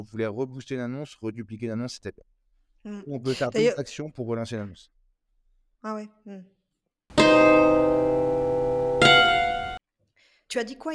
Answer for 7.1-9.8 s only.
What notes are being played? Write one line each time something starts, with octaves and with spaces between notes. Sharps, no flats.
C3 E3 D#4 C5
F5 F#5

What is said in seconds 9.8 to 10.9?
Tu as dit quoi?